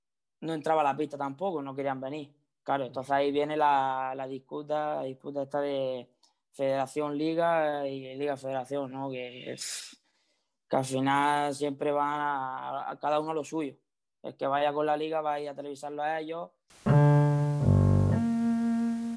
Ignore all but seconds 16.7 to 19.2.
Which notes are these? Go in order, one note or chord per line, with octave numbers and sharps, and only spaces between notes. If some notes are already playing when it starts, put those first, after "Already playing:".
D3
G1
A#3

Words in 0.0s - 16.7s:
no entraba a la pista tampoco, no querían venir. Claro, entonces ahí viene la, la disputa, la disputa esta de Federación Liga y Liga Federación, ¿no? Que, que al final siempre van a, a cada uno lo suyo. El que vaya con la liga va a ir a televisarlo a ellos.